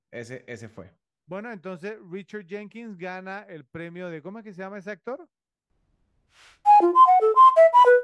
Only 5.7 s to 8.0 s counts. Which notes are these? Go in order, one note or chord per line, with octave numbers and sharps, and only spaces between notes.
G#5
F4
C6
F#5
A4
C6
E5
B5
B4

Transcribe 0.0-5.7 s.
Ese, ese fue. Bueno, entonces Richard Jenkins gana el premio de, ¿cómo es que se llama ese actor?